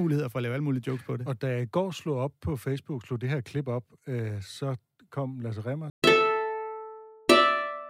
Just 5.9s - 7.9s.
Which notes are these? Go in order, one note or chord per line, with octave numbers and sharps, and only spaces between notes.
A4 E5
D5 E5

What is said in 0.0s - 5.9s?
muligheder for at lave alle mulige jokes på det. Og da jeg i går slog op på Facebook, slog det her klip op, øh, så kom Lasse Remmer